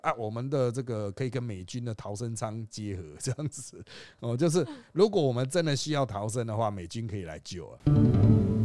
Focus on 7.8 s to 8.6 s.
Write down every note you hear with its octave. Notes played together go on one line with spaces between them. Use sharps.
D3
A2
B2
G2
A2